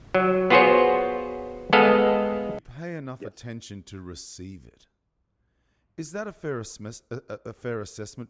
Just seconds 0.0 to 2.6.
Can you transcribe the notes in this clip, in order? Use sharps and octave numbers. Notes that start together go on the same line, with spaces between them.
F#3
B3 F4 F#4 G#4 C5 C#5
G#3 B3 A4 D#5 F5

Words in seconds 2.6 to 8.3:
pay enough Yes. attention to receive it. Is that a fair, assess- a- a fair assessment?